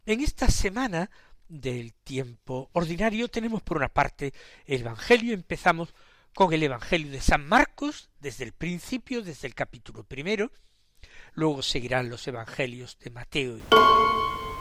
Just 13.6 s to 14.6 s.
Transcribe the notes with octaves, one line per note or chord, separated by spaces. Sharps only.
A4 C6 C#6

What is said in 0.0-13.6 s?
en esta semana del tiempo ordinario tenemos por una parte el Evangelio, empezamos con el Evangelio de San Marcos desde el principio, desde el capítulo primero, luego seguirán los Evangelios de Mateo